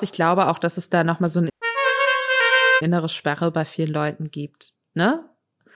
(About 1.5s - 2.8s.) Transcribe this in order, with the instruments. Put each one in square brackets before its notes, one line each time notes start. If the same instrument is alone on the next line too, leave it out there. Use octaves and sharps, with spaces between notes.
[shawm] A#4
C#5
C5
C#5
C5
C5
A#4
C5